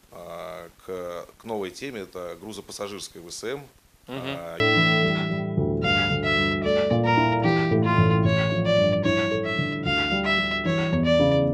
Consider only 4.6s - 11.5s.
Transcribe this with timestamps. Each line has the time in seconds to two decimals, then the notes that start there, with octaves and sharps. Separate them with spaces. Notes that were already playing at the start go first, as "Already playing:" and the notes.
Already playing: A2 D4 E5
4.76 E3
5.03 G3
5.30 G3
5.57 D2
5.83 G2 F5
6.11 D3
6.24 E5
6.38 G2
6.64 A3 D5
6.91 A#2
7.05 A#4
7.17 E4
7.44 E3 G4
7.71 A2
7.84 F4
7.98 A1
8.24 A1 C#5
8.52 F3
8.65 D5
8.78 G2
9.05 E4 C#5
9.31 A4
9.45 E5
9.58 D3
9.85 D2 F5
10.11 G3
10.25 E5
10.38 G3
10.65 E3 C#5
10.92 E2
11.05 D5
11.19 C#3